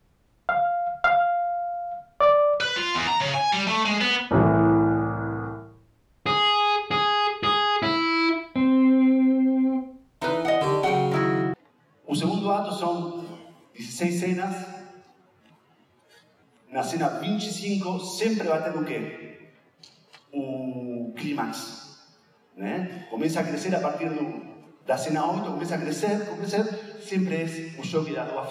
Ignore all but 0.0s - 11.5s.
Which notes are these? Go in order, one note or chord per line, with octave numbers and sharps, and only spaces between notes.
F5
F5
D5
B4
F4
E2
A#5
C#3
G#5
G3
A3
G#3
B3
C2 A2 E3
G#4
G#4
G#4
E4
C4
E3 D#4 B4
D#5 F#5
D3 D#3 G4
C#3 F#3 F#5 G5
D#3 E4 F#4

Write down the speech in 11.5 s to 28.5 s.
O segundo ato são 16 cenas. Na cena 25 sempre vai ter o quê? O clímax. Né? Começa a crescer a partir do, da cena 8, começa a crescer, a crescer. Sempre é o choque das duas